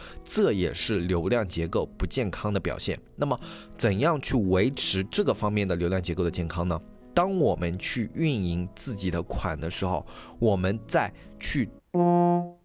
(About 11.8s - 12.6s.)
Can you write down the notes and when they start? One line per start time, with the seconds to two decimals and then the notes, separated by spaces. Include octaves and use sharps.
11.95 F3